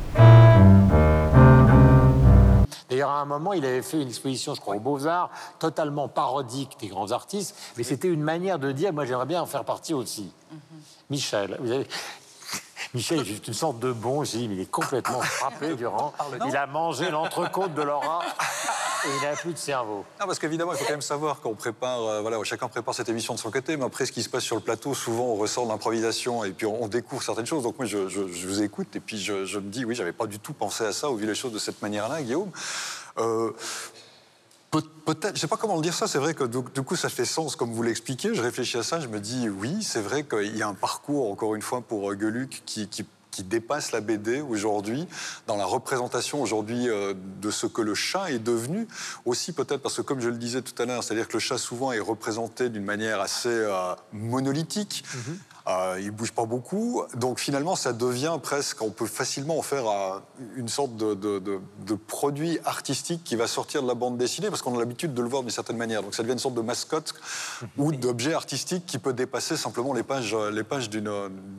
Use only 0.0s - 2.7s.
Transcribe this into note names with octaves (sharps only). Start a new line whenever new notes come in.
A#2 E4
G2
D#2
D2 C3
C#2 C3
B1 G2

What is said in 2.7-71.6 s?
D'ailleurs, à un moment, il avait fait une exposition, je crois, aux Beaux-Arts, totalement parodique des grands artistes, mais c'était une manière de dire, moi, j'aimerais bien en faire partie aussi. Michel, vous avez... Michel est juste une sorte de bon, mais il est complètement frappé durant. Il a mangé l'entrecôte de Laura et il n'a plus de cerveau. Non, parce qu'évidemment, il faut quand même savoir qu'on prépare, euh, voilà, chacun prépare cette émission de son côté, mais après, ce qui se passe sur le plateau, souvent, on ressort de l'improvisation et puis on, on découvre certaines choses. Donc moi, je, je- je vous écoute et puis je, je me dis, oui, j'avais pas du tout pensé à ça ou vu les choses de cette manière-là, Guillaume. Euh, Peut-être, je sais pas comment le dire ça, c'est vrai que du, coup ça fait sens comme vous l'expliquez, je réfléchis à ça, je me dis oui, c'est vrai qu'il y a un parcours, encore une fois, pour euh, Geluc qui, dépasse la BD aujourd'hui, dans la représentation aujourd'hui euh, de ce que le chat est devenu. Aussi peut-être parce que comme je le disais tout à l'heure, c'est-à-dire que le chat souvent est représenté d'une manière assez euh, monolithique. Euh, il bouge pas beaucoup, donc finalement ça devient presque, on peut facilement en faire euh, une sorte de, de- de- de produit artistique qui va sortir de la bande dessinée, parce qu'on a l'habitude de le voir d'une certaine manière. Donc ça devient une sorte de mascotte ou d'objet artistique qui peut dépasser simplement les pages, euh, les pages d'une,